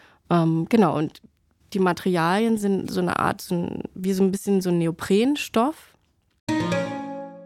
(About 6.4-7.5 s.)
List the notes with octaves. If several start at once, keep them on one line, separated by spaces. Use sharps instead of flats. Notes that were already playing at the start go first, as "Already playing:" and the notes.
D#4
F3
C#4